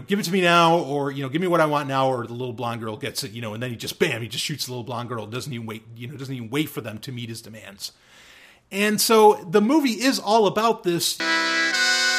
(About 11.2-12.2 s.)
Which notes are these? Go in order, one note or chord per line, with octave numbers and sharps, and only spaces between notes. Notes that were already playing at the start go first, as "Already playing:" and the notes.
Already playing: G3 C4 E4 B4
B3 F#4 C5 F#5